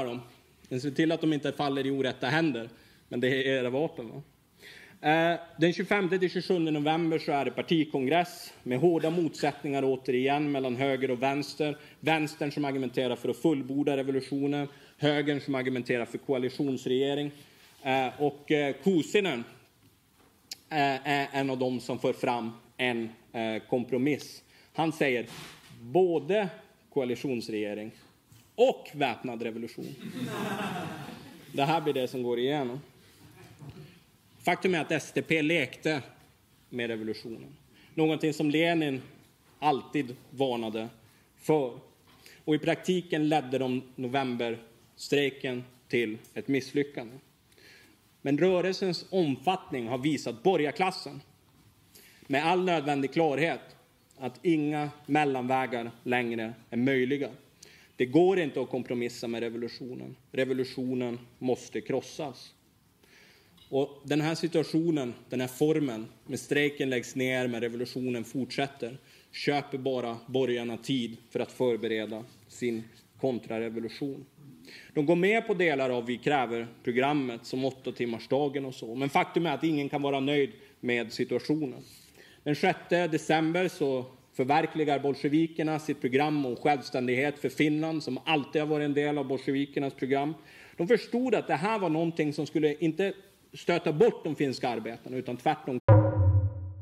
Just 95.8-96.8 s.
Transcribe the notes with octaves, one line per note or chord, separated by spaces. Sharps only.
A2
G#2
F#2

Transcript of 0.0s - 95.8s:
dem. Se till att de inte faller i orätta händer. Men det är era vapen. Va? Eh, den 25-27 november så är det partikongress med hårda motsättningar återigen mellan höger och vänster. Vänstern som argumenterar för att fullborda revolutionen, högern som argumenterar för koalitionsregering. Eh, och eh, Kosinen är en av dem som för fram en kompromiss. Han säger både koalitionsregering och väpnad revolution. Det här blir det som går igenom. Faktum är att SDP lekte med revolutionen. Någonting som Lenin alltid varnade för. Och i praktiken ledde de novemberstrejken till ett misslyckande. Men rörelsens omfattning har visat borgarklassen med all nödvändig klarhet att inga mellanvägar längre är möjliga. Det går inte att kompromissa med revolutionen. Revolutionen måste krossas. Och den här situationen, den här formen, med strejken läggs ner, men revolutionen fortsätter, köper bara borgarna tid för att förbereda sin kontrarevolution. De går med på delar av Vi kräver-programmet, som åtta timmars dagen och så, men faktum är att ingen kan vara nöjd med situationen. Den 6 december så förverkligar bolsjevikerna sitt program om självständighet för Finland, som alltid har varit en del av bolsjevikernas program. De förstod att det här var någonting som skulle inte stöta bort de finska arbetarna utan tvärtom